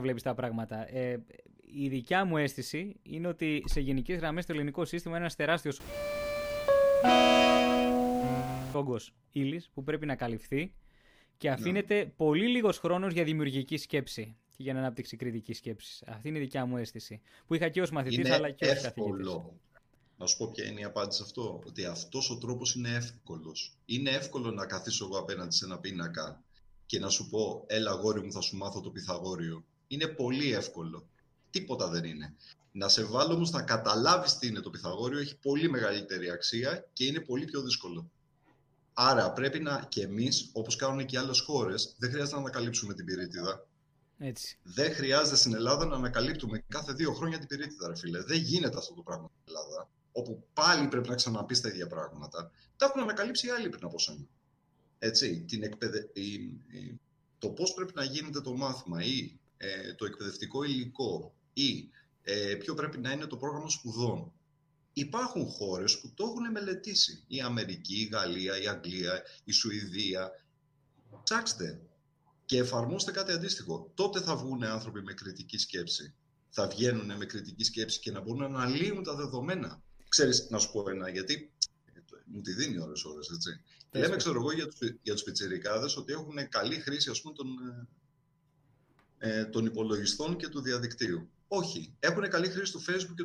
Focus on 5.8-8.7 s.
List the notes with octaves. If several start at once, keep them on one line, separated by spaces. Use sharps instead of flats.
D5
C#5
B3 E4 C#5 D#5 F#5
C3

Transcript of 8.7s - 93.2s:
όγκος ύλης που πρέπει να καλυφθεί και αφήνεται ναι. πολύ λίγος χρόνος για δημιουργική σκέψη και για να ανάπτυξη κριτική σκέψης. Αυτή είναι η δικιά μου αίσθηση. Που είχα και ως μαθητής αλλά και ως καθηγητής. Να σου πω ποια είναι η απάντηση σε αυτό. Ότι αυτός ο τρόπος είναι εύκολος. Είναι εύκολο να καθίσω εγώ απέναντι σε ένα πίνακα και να σου πω, έλα γόρι μου θα σου μάθω το Πυθαγόριο. Είναι πολύ εύκολο. Τίποτα δεν είναι. Να σε βάλω όμως να καταλάβεις τι είναι το Πυθαγόριο έχει πολύ μεγαλύτερη αξία και είναι πολύ πιο δύσκολο. Άρα πρέπει να και εμείς, όπως κάνουν και άλλες χώρες, δεν χρειάζεται να ανακαλύψουμε την πυρίτιδα. Έτσι. Δεν χρειάζεται στην Ελλάδα να ανακαλύπτουμε κάθε δύο χρόνια την πυρίτιδα, ρε φίλε. Δεν γίνεται αυτό το πράγμα στην Ελλάδα όπου πάλι πρέπει να ξαναπείς τα ίδια πράγματα, τα έχουν ανακαλύψει οι άλλοι πριν από σένα. Έτσι, την εκπαιδε... το πώς πρέπει να γίνεται το μάθημα ή ε, το εκπαιδευτικό υλικό ή ε, ποιο πρέπει να είναι το πρόγραμμα σπουδών. Υπάρχουν χώρες που το έχουν μελετήσει. Η Αμερική, η Γαλλία, η Αγγλία, η Σουηδία. Ψάξτε και εφαρμόστε κάτι αντίστοιχο. Τότε θα βγουν άνθρωποι με κριτική σκέψη. Θα βγαίνουν με κριτική σκέψη και να μπορούν να αναλύουν τα δεδομένα. Ξέρεις, να σου πω ένα, γιατί μου τη δίνει ώρες ώρες, έτσι. Λέμε, ξέρω εγώ, για τους, για τους πιτσιρικάδες ότι έχουν καλή χρήση, ας πούμε, των, ε, των υπολογιστών και του διαδικτύου. Όχι. Έχουν καλή χρήση του Facebook και